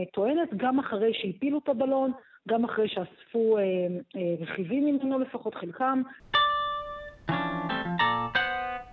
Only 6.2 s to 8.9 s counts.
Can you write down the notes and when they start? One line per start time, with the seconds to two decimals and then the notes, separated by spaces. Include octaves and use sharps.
6.35 D5
7.29 E3 F3 C#4 D4
7.69 G3 A3 C4
7.85 F3
7.99 A#2 A4 D5 A#5
8.35 B3 C5 F#5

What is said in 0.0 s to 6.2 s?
טוענת, גם אחרי שהפילו את הבלון, גם אחרי שאספו רכיבים ממנו, לפחות חלקם,